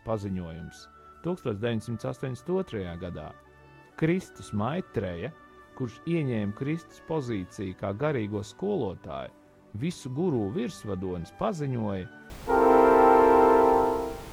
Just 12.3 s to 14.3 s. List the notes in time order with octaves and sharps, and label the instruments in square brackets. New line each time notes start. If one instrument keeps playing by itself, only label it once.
[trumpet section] C4 E4 F4 G4 A4 A#4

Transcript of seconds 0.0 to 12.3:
paziņojums 1982. gadā. Kristus Maitreja, kurš ieņēma Kristus pozīciju kā garīgo skolotāju, visu guru virsvadonis paziņoja,